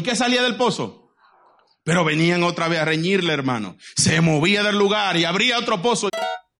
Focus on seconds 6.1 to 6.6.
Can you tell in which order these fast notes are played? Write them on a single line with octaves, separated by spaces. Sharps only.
E5 A#4 F#5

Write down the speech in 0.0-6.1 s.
¿Y qué salía del pozo? Pero venían otra vez a reñirle, hermano. Se movía del lugar y abría otro pozo.